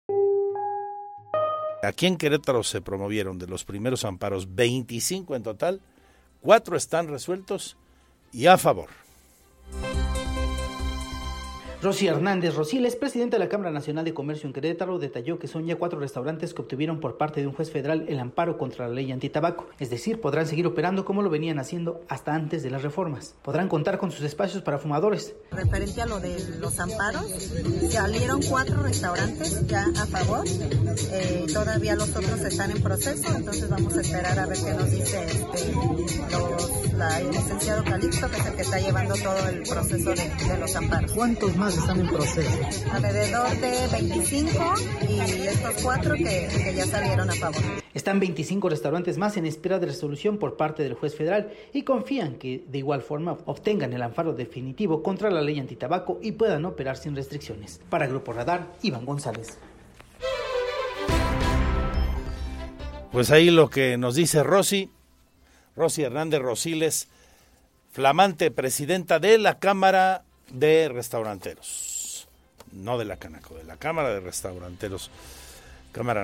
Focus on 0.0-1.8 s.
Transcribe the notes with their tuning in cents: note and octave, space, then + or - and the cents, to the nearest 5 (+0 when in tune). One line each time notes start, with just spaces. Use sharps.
G4 +30
G#5 -20
D#5 -5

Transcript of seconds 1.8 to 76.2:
aquí en Querétaro se promovieron, de los primeros amparos, 25 en total, cuatro están resueltos y a favor. Rosy Hernández Rosiles, presidenta de la Cámara Nacional de Comercio en Querétaro, detalló que son ya cuatro restaurantes que obtuvieron por parte de un juez federal el amparo contra la ley antitabaco, es decir, podrán seguir operando como lo venían haciendo hasta antes de las reformas. Podrán contar con sus espacios para fumadores. Referente a lo de los amparos, salieron cuatro restaurantes ya a favor, eh, todavía los otros están en proceso, entonces vamos a esperar a ver qué nos dice este, los, la, el licenciado Calixto, que es el que está llevando todo el proceso de, de los amparos. ¿Cuántos más? Más están en proceso? Alrededor de 25 y estos cuatro que, que ya salieron a favor. Están 25 restaurantes más en espera de resolución por parte del juez federal y confían que de igual forma obtengan el amparo definitivo contra la ley antitabaco y puedan operar sin restricciones. Para Grupo Radar, Iván González. Pues ahí lo que nos dice Rosy, Rosy Hernández Rosiles, flamante presidenta de la Cámara de Restauranteros, no de la Canaco, de la Cámara de Restauranteros, Cámara